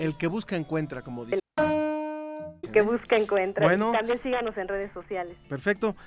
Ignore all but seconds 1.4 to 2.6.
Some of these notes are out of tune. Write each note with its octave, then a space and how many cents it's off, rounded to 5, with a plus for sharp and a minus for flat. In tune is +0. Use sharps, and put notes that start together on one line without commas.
D#4 -30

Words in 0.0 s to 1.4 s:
El que busca encuentra, como dicen.